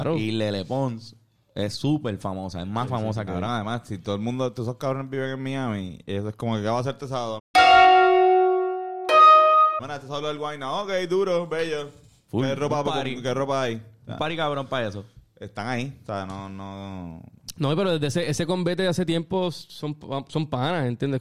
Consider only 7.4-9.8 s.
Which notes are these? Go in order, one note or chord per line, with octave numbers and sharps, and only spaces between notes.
F#4 F5
D#5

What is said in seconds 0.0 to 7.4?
Claro. Y Lele Pons es súper famosa. Es más famosa que Cabrón, además, si todo el mundo, todos esos cabrones viven en Miami, eso es como que ¿qué va a hacer este sábado?